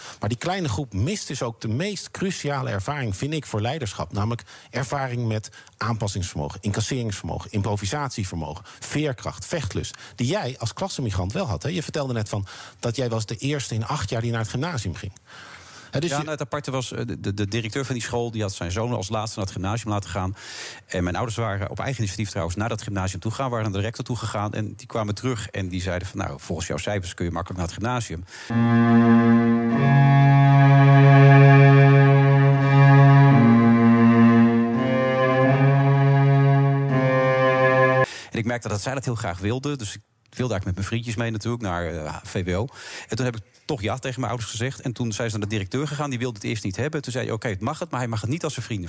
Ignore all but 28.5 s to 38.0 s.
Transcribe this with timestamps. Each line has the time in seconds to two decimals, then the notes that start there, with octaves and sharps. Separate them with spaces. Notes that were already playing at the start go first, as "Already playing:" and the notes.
Already playing: A#2
29.72 C#3
32.59 C#3
33.31 A#2
34.75 C3
35.47 C#3
36.90 C3